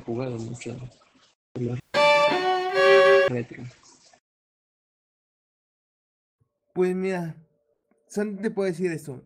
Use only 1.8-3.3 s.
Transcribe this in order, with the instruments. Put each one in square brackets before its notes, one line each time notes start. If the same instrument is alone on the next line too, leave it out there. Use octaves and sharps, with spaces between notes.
[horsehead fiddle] D5 A5
F#4
G4 C#5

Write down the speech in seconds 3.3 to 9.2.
retro. Pues mira, solo te puedo decir eso.